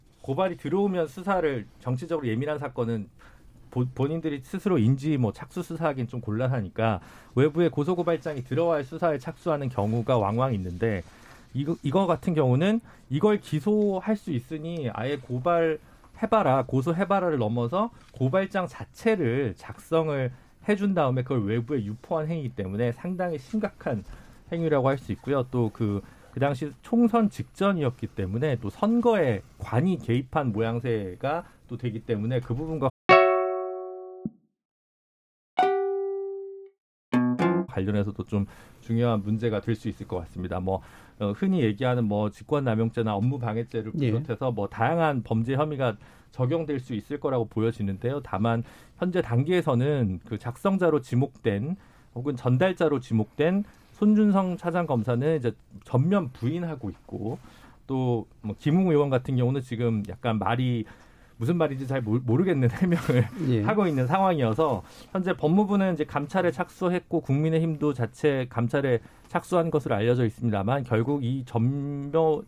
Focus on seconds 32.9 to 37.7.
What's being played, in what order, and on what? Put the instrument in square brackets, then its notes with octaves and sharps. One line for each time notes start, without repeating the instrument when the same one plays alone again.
[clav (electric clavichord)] F#4 C#5 E5
[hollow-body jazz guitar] G4 F#5
B2
F#2 E3 F3